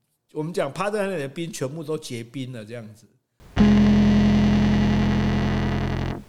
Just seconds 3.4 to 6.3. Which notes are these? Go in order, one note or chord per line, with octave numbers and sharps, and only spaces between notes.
F1 G#3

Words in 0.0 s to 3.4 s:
我们讲趴在那里的兵全部都结冰了，这样子